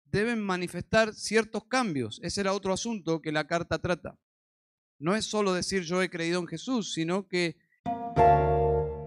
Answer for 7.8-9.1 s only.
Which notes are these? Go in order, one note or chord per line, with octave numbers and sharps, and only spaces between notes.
A#3
D2 A#4 C#5 F5 A5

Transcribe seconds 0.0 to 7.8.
deben manifestar ciertos cambios. Ese era otro asunto que la carta trata. No es solo decir yo he creído en Jesús, sino que